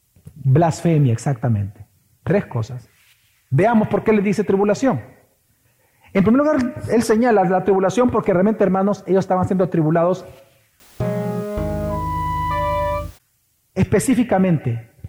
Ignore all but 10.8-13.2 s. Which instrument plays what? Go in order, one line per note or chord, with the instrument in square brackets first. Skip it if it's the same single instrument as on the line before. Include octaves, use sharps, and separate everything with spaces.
[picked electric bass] B2 F3 F#3 [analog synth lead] G#3
[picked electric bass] G#1 E2 D#3
[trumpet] B5
[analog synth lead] D5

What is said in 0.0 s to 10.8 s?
blasfemia, exactamente. Tres cosas. Veamos por qué le dice tribulación. En primer lugar, Él señala la tribulación porque realmente, hermanos, ellos estaban siendo tribulados